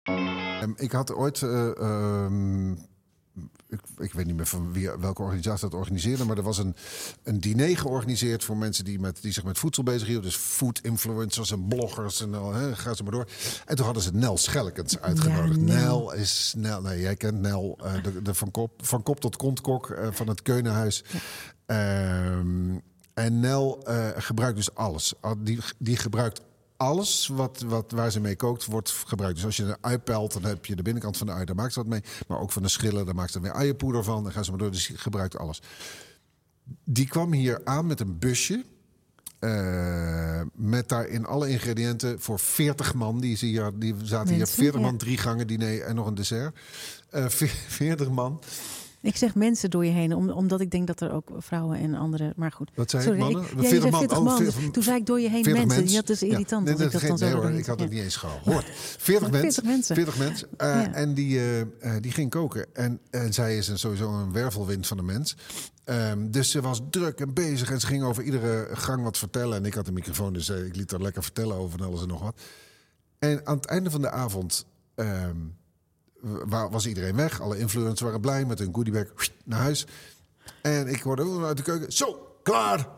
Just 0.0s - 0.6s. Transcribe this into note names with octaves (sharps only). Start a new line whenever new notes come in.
F#2 C#5
C5
A4
G#4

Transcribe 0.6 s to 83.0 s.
Ehm, ik had ooit, eh, ehm, ik, ik weet niet meer van wie, welke organisatie dat organiseerde, maar er was een, een diner georganiseerd voor mensen die, met, die zich met voedsel bezighielden. Dus food influencers en bloggers en al, hè, ga ze maar door. En toen hadden ze Nel Schelkens uitgenodigd. Ja, Nel. Nel is Nel, nee, jij kent Nel, eh, de, de van, kop, van kop tot kontkok eh, van het Keunenhuis. Ehm, en Nel eh, gebruikt dus alles. Al- Die, die gebruikt alles wat, wat, waar ze mee kookt, wordt gebruikt. Dus als je een ui pelt, dan heb je de binnenkant van de ui, daar maakt ze wat mee. Maar ook van de schillen, daar maakt ze weer uienpoeder van. Dan gaan ze maar door, dus die gebruikt alles. Die kwam hier aan met een busje. eh, met daarin alle ingrediënten voor 40 man. Die, zie je, die zaten hier Mensen, 40 man, drie gangen diner en nog een dessert. Eh 40 man. Ik zeg mensen door je heen, om, omdat ik denk dat er ook vrouwen en andere... Maar goed. Wat zei Sorry, ik, mannen? ik- ja, je zei 40 Oh, man. 40 dus toen zei ik door je heen 40 mensen. Dat is irritant Ja. als ik dat geen- dan nee, hoor, ik had het niet eens gehoord. 40 40 mensen. mensen. 40 mensen. Ja. En die, eh, eh, die ging koken. En, en zij is een, sowieso een wervelwind van een mens. Ehm, dus ze was druk en bezig. En ze ging over iedere gang wat vertellen. En ik had een microfoon, dus ik liet haar lekker vertellen over alles en nog wat. En aan het einde van de avond ehm, wa- was iedereen weg. Alle influencers waren blij met hun goodiebag naar huis. En ik hoorde oh, uit de keuken, zo, klaar.